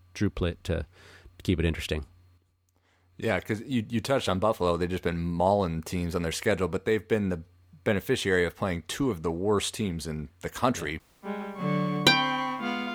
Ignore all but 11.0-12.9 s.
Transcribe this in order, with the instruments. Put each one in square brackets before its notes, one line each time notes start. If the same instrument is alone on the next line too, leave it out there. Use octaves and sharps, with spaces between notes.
[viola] G3 G#3
[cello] D3 F#3 [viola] C#6
[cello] C4 [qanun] G5 [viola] B5 C#6
[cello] G#3 B3 [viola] F4 F5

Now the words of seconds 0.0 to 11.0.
Drew Plitt to, to keep it interesting. Yeah, because you you touched on Buffalo. They've just been mauling teams on their schedule, but they've been the beneficiary of playing two of the worst teams in the country, yeah.